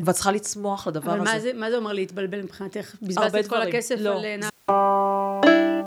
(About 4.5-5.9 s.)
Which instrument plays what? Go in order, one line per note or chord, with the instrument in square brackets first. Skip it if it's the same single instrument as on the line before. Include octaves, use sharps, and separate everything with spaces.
[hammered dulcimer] G3
[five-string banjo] D4 E4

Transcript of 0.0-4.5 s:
ואת צריכה לצמוח לדבר אבל הזה. מה זה, מה זה אומר להתבלבל מבחינתך? בזבזת את כל. הכסף לא, על אה, זהו.